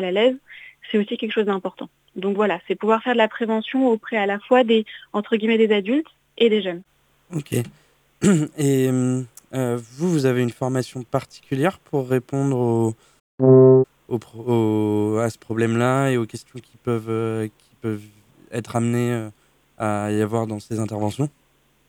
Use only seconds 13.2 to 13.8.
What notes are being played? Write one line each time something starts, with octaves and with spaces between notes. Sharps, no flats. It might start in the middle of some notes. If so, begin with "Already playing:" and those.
C3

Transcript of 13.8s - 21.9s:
à ce problème-là et aux questions qui peuvent, qui peuvent être amené euh, à y avoir dans ces interventions?